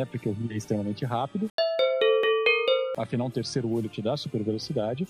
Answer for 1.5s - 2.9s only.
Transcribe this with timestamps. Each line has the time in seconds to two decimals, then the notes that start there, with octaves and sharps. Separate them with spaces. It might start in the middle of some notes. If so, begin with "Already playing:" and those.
1.58 E5
1.79 C5
2.01 A4
2.23 A4
2.46 A#4
2.68 C5